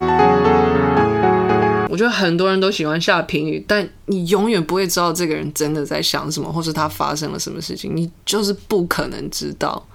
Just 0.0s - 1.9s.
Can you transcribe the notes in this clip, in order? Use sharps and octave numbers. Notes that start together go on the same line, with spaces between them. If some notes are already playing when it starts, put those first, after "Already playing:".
Already playing: E2 F#4 F#5
A5
C#3 F#3 G#4 G#5
E2 A4 A5
C#3 F#3
A2 G#4 G#5
F#3 F#4 F#5
A2 G#4 G#5
G#4 G#5